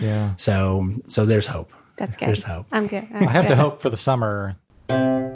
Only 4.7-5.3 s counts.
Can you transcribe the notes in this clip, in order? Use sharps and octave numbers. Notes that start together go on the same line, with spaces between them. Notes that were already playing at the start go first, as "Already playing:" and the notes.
C3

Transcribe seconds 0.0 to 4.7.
Yeah. So so there's hope. That's good. There's hope. I'm good. I have to hope for the summer.